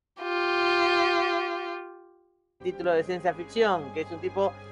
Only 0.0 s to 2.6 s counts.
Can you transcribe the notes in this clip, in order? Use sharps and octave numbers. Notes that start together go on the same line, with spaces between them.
F4 G4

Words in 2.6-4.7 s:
título de ciencia ficción, que es un tipo